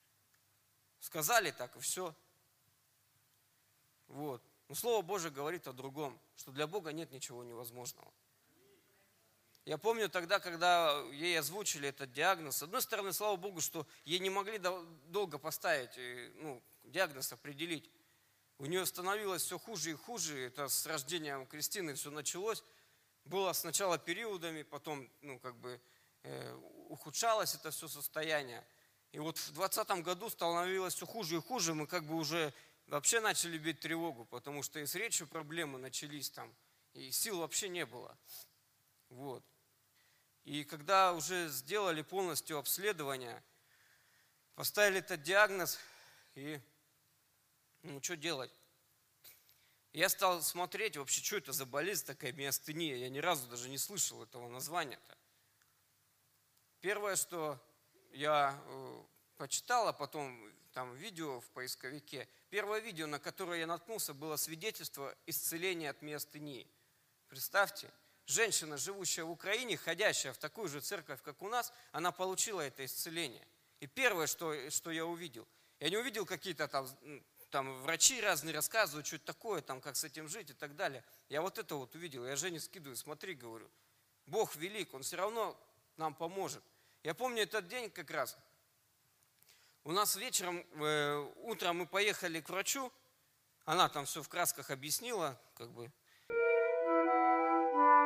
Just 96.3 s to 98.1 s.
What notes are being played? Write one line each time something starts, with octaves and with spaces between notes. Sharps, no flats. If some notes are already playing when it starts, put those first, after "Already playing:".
Already playing: A#4
B4 E5
B4
E4
E4 F#5
B4
G5
B4
D4 B5